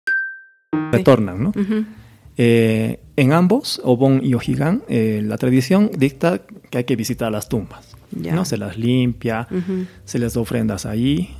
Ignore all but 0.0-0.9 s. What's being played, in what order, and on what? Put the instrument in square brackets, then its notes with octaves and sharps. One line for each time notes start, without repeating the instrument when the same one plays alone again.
[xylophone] G6
[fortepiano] D#3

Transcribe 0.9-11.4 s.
retornan, ¿no? Ujú. Eh, en ambos, Obon y Ojigán, eh, la tradición dicta que hay que visitar las tumbas. Ya. ¿no? Se las limpia, Ujú. se les da ofrendas ahí.